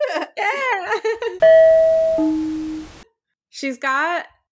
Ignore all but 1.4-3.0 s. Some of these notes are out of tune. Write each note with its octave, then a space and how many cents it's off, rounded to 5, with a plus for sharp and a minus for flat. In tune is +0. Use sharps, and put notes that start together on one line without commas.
E5 -35
D#4 +10